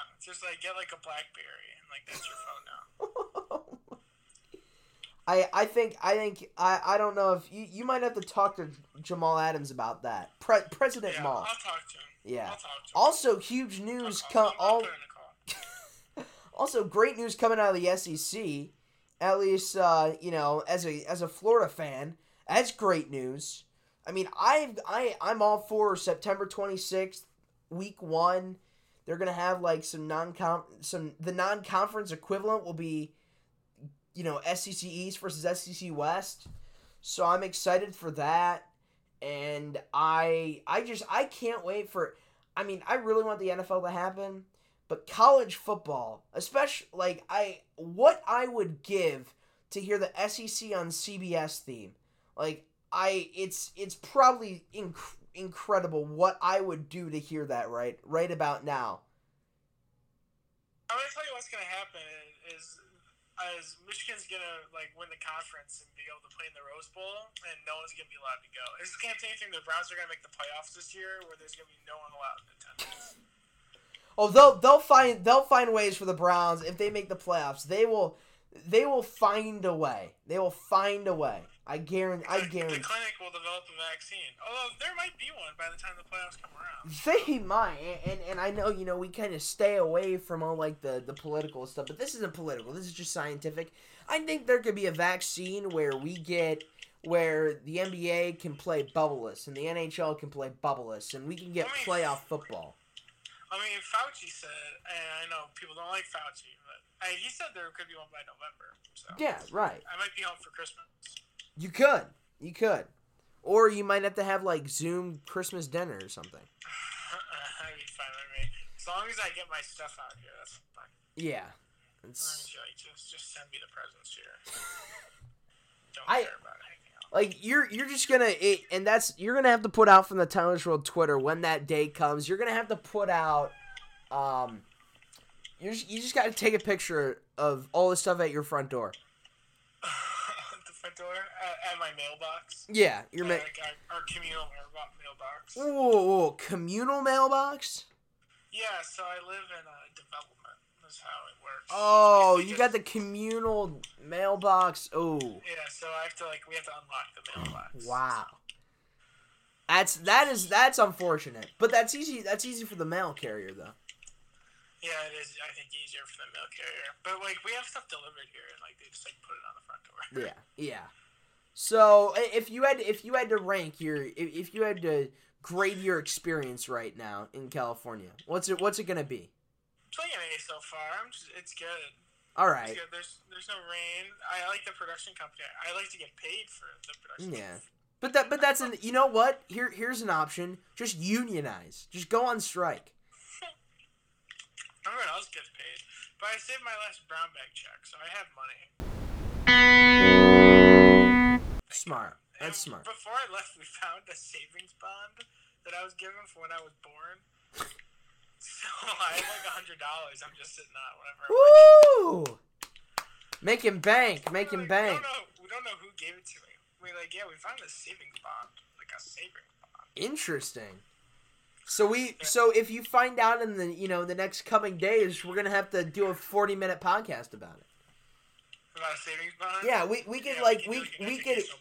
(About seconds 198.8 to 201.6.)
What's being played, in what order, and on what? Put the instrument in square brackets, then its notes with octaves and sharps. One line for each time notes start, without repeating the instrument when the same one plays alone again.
[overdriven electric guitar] B3
[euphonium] F#2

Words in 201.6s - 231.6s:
Smart. And That's smart. Before I left, we found a savings bond that I was given for when I was born. So I have like a hundred dollars. I'm just sitting on whatever. Woo! Making bank, making like, bank. We don't, know, we don't know who gave it to me. We're like, yeah, we found a savings bond, like a savings bond. Interesting. So we so if you find out in the you know the next coming days, we're gonna have to do a forty minute podcast about it. About a savings bond. Yeah, we, we could Yeah, like can we like, we could